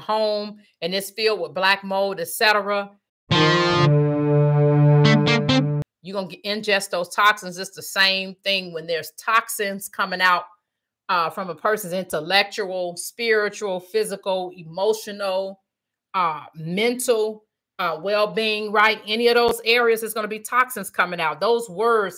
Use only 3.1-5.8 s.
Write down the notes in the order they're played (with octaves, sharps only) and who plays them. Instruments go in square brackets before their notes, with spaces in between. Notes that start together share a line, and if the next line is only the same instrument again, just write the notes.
[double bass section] D#3 [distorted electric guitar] F3
[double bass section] D3
[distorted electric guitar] A3
A#3
C4